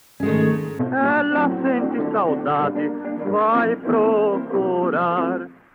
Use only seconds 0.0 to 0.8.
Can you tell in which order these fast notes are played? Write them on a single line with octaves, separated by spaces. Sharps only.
C#4 G#3 A3 D#3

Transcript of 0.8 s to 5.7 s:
Ela sente saudade, vai procurar.